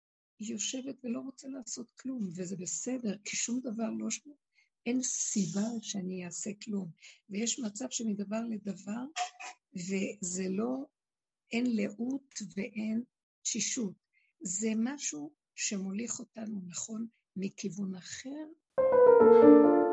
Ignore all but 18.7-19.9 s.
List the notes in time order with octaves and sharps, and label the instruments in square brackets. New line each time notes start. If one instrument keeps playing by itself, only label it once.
[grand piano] C5
B4
A#4
[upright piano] A#3 [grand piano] A4
[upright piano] D4
F4